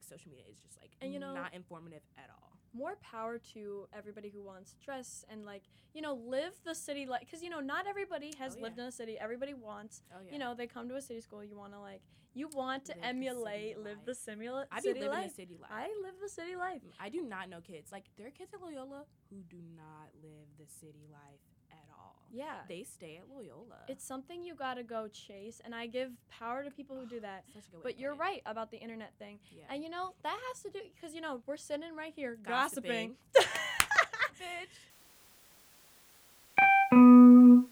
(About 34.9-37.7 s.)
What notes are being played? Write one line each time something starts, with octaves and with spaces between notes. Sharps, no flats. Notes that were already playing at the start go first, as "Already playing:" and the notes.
G5
B3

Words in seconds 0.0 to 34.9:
social media is just like And, you know- not informative at all. more power to everybody who wants to dress and like you know live the city life because you know not everybody has Oh, lived yeah. in a city everybody wants Oh yeah. you know they come to a city school you want to like you want to Live the emulate live life. the simula- I city life a city life. i live the city life mm, I do not know kids. Like there are kids at Loyola who do not live the city life at all. yeah They stay at Loyola. it's something you gotta go chase and i give power to people who do that such a good way but you're it. right about the internet thing Yeah. and you know that has to do because you know we're sitting right here Gossiping. gossiping Bitch.